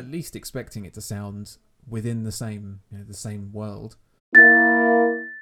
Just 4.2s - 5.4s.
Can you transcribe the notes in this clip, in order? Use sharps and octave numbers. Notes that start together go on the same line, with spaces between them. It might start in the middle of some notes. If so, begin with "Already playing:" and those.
A#3 E4 A6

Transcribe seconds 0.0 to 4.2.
at least expecting it to sound within the same you know the same world,